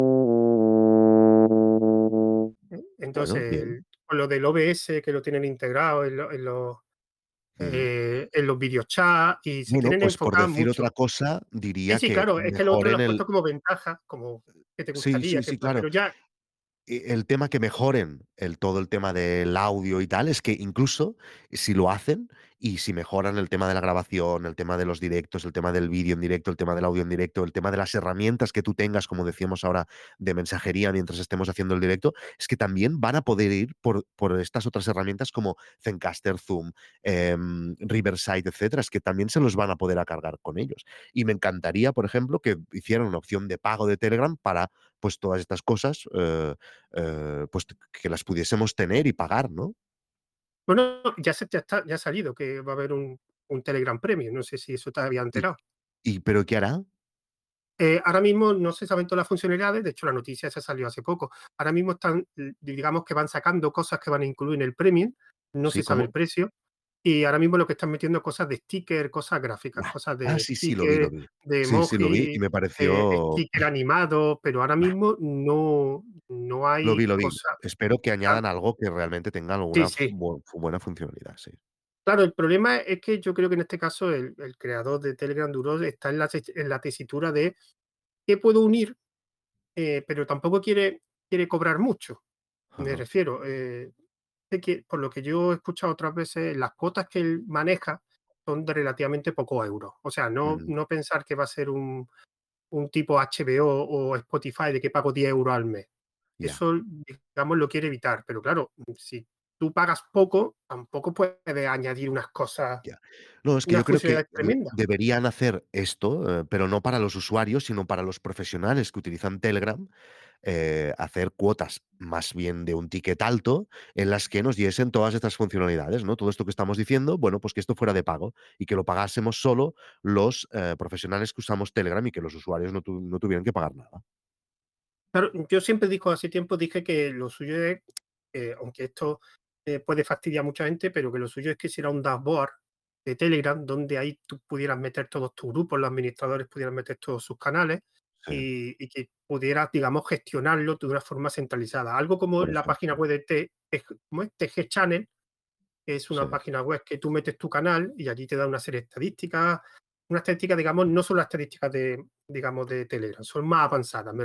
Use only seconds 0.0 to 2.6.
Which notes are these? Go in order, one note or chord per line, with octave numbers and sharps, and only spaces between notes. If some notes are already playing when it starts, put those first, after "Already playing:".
Already playing: C3
A#2
A2
A2
A2
A2